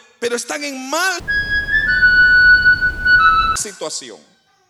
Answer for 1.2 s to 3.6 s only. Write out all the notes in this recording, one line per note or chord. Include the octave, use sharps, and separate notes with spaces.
G#6
A6
F#6
F#6
F#6
E6
E6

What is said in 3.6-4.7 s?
situación.